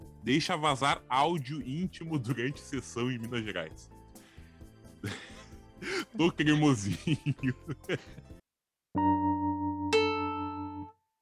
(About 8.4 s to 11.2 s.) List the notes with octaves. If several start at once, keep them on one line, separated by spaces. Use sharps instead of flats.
F#2 D4 A#5
A4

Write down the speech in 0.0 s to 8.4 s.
deixa vazar áudio íntimo durante sessão em Minas Gerais. Tô cremosinho.